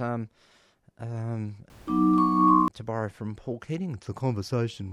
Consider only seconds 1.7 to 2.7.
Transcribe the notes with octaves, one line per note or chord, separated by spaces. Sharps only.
F#3 B3 D#4 D6
D6
C#6
C6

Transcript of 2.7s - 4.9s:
to borrow from Paul Keating, a conversation